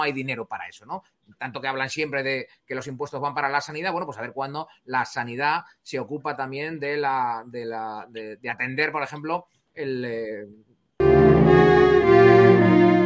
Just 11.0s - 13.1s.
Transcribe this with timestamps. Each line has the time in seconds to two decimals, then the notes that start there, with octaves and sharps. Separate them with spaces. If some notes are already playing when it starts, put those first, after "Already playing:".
Already playing: D2 C#3 E3 F4 G4
11.46 F#4 G#4
12.03 A#2 F#3 F4 G4
12.60 D#4 F4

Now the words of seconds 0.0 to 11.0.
hay dinero para eso, ¿no? Tanto que hablan siempre de que los impuestos van para la sanidad, bueno, pues a ver cuándo la sanidad se ocupa también de la, de la, de, atender, por ejemplo, el